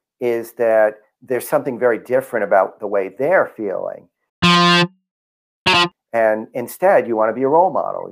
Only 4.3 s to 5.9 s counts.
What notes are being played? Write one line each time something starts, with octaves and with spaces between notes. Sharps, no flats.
F3
F#3
F3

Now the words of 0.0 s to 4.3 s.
is that there's something very different about the way they're feeling.